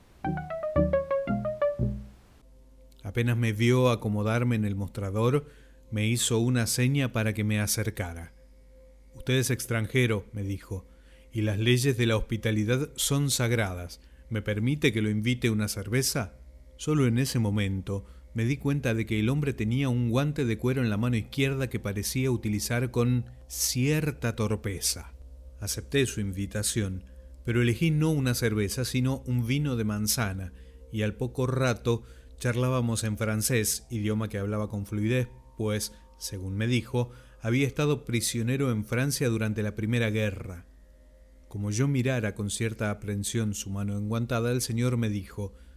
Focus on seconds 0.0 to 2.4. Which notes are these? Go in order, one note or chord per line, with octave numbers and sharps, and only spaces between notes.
D#2 D#3 F#3 G5
F#5
E5
D#5
D#2 D#3 F#3 D5
C#5
C#5
B1 B2 G#3 F5
D#5
D5
B1 B2 G#3